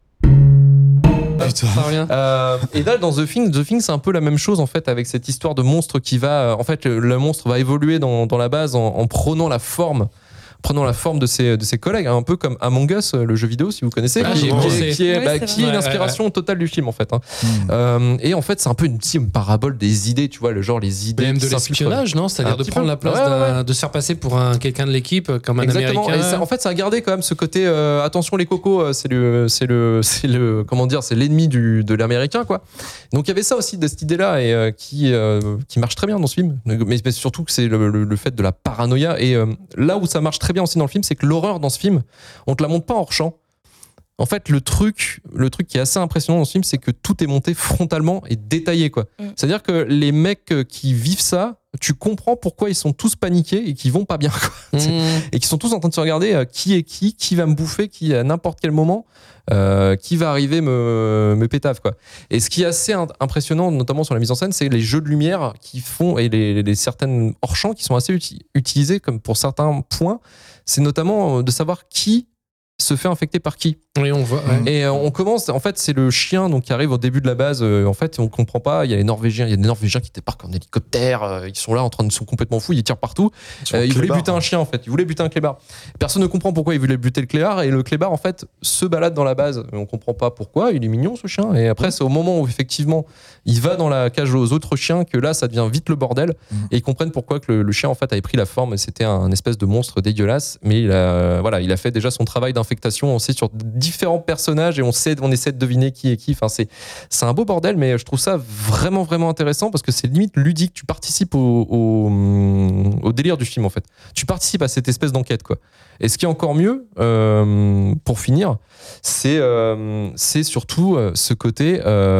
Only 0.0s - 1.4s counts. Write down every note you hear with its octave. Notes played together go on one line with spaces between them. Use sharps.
C#3
D#3